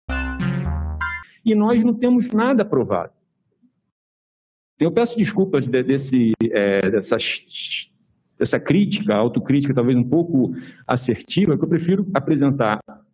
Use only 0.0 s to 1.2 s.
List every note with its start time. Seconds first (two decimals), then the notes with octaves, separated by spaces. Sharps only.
0.09 C2 C4 C6 F#6 A6 E7
0.40 C#3 F3 F#3
0.65 D#2
1.01 B5 C6 F6 G6 A6 C7